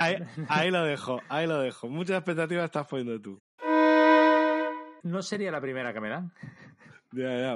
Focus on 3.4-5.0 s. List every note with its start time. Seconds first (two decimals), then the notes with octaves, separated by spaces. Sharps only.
3.64 D#4 B4